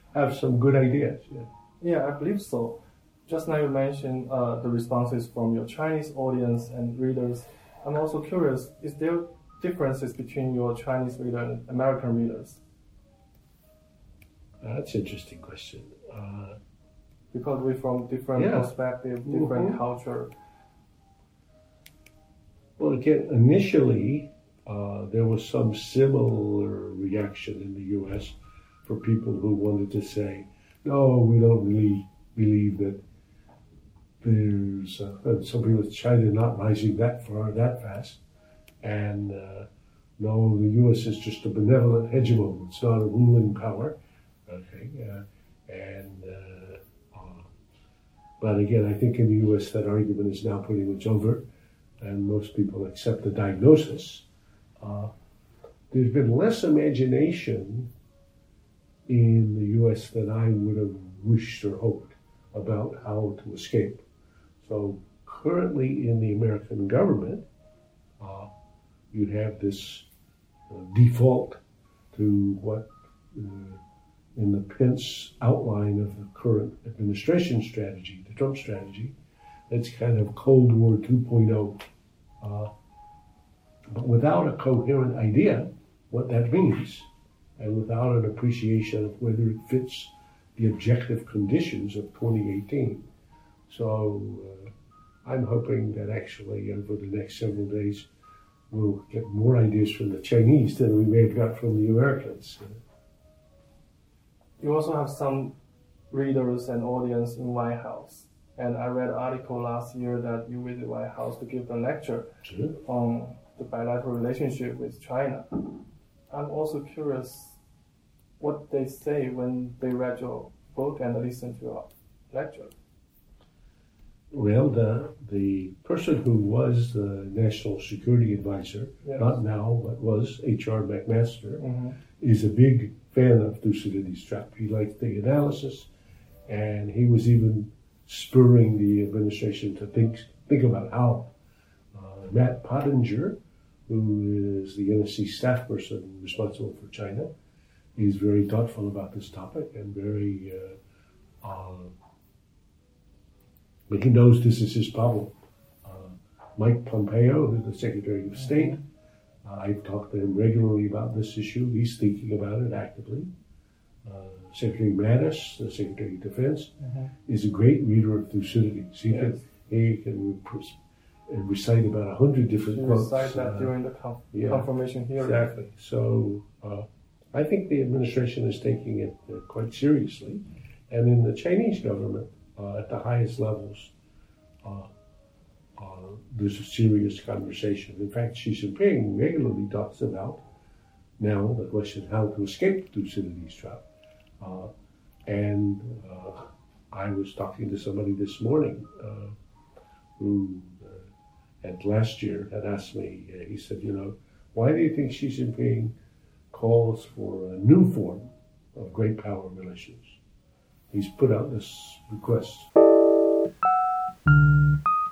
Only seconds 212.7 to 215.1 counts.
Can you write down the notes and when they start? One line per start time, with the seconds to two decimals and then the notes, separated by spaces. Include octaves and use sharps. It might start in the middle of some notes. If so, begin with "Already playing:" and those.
212.76 E4 G4 A4 D5 D#5
213.63 F#5 E6
214.26 C2 D3 F6
214.86 D#6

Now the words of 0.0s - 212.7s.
have some good ideas. Yeah, yeah I believe so just now you mentioned uh, the responses from your Chinese audience and readers. I'm also curious, is there differences between your Chinese reader and American readers? That's an interesting question. Uh, because we're from different yeah. perspective, different mm-hmm. culture. Well, again, initially, uh, there was some similar reaction in the U.S. for people who wanted to say, no, we don't really believe that there's uh, somebody with China not rising that far that fast, and uh, no, the U.S. is just a benevolent hegemon. It's not a ruling power. Okay, uh, and uh, uh, but again, I think in the U.S. that argument is now pretty much over, and most people accept the diagnosis. Uh, there's been less imagination in the U.S. than I would have wished or hoped about how to escape. So currently in the American government, uh, you have this uh, default to what, uh, in the Pence outline of the current administration strategy, the Trump strategy, it's kind of Cold War 2.0. Uh, but without a coherent idea what that means, and without an appreciation of whether it fits the objective conditions of 2018. So uh, I'm hoping that actually over the next several days we'll get more ideas from the Chinese than we may have got from the Americans. You also have some readers and audience in White House. And I read an article last year that you visited White House to give a lecture Sure. on the bilateral relationship with China. I'm also curious what they say when they read your book and listen to your lecture. Well, the the person who was the national security advisor, Yes. not now, but was H.R. McMaster, Mhm. is a big fan of Thucydides' trap. He liked the analysis, and he was even spurring the administration to think think about how uh, Matt Pottinger, who is the NSC staff person responsible for China, is very thoughtful about this topic and very. Uh, uh, but he knows this is his problem. Uh, Mike Pompeo, who's the Secretary of State, uh, I've talked to him regularly about this issue. He's thinking about it actively. Uh, Secretary Mattis, the Secretary of Defense, Mhm. is a great reader of Thucydides. He can Yes. he can re- recite about a hundred different You quotes. recite that uh, during the conf- yeah. confirmation hearing. Exactly. So uh, I think the administration is taking it uh, quite seriously, and in the Chinese government, uh, at the highest levels, uh, uh, there's a serious conversation. In fact, Xi Jinping regularly talks about now the question how to escape Thucydides trap. Uh, and uh, I was talking to somebody this morning who had last year had asked me, he said, you know, why do you think Xi Jinping calls for a new form of great power relations? He's put out this request.